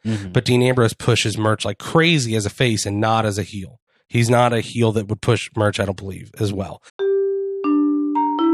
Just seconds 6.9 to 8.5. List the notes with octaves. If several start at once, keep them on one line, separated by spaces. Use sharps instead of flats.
G4
D4
A#5
E4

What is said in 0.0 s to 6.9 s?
Mm-hmm. But Dean Ambrose pushes merch like crazy as a face and not as a heel. He's not a heel that would push merch, I don't believe, as well.